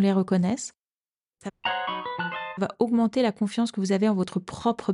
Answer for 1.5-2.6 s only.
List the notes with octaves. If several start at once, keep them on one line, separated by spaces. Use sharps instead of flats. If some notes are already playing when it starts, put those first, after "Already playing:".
G#4 C5 C#5 F#5 A#5
F#3 D#4 B5 C#6
B4
F3 A5 F#6
C5 D#5 E5 A5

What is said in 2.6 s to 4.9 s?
va augmenter la confiance que vous avez en votre propre